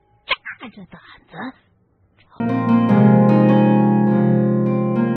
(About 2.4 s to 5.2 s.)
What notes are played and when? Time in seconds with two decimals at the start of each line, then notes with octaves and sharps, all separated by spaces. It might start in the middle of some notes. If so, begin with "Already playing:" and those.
Already playing: A#2 F3 A#3 D#4
2.49 C4
2.69 A#3
2.89 C3 F3 G#3
3.29 D#4
3.49 C#4
4.07 C3 F3
4.66 C4
4.95 A#3